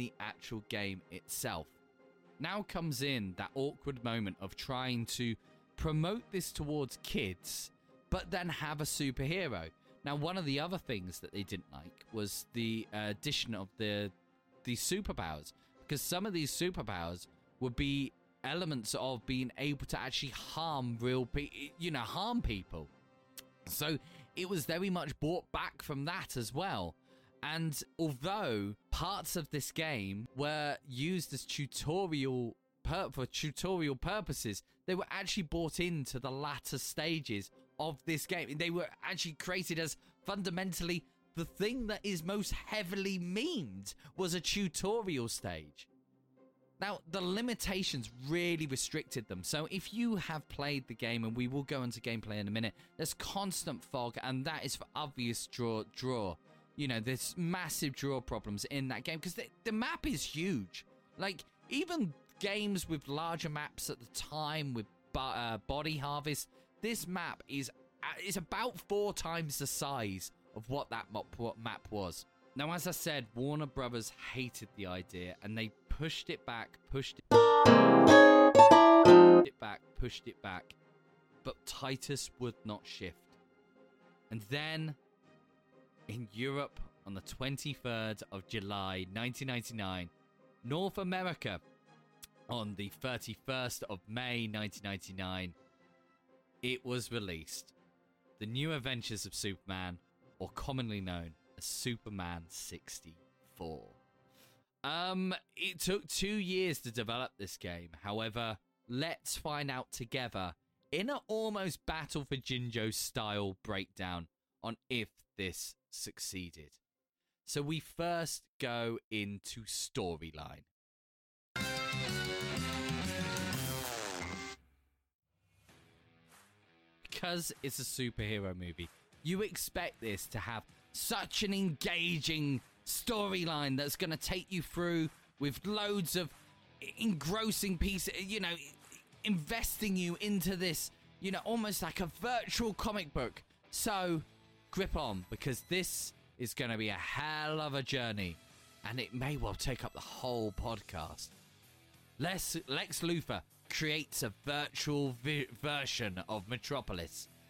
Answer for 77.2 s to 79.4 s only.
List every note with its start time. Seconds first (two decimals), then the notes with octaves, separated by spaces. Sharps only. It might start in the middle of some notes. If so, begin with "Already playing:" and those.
77.31 D4 A#4
77.65 C3 E3 G3 G#3 A#3 C4
78.07 C4 D#4 E4 G#4 C#5
78.55 C#5 A5
78.71 E4 D5 A#5
79.05 F3 G#3 C4 D#4